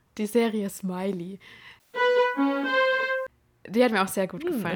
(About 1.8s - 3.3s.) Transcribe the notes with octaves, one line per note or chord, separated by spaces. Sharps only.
B4
C#4
C5